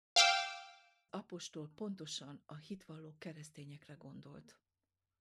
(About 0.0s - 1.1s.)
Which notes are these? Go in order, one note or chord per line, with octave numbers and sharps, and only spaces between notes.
F5 G5 D6 E6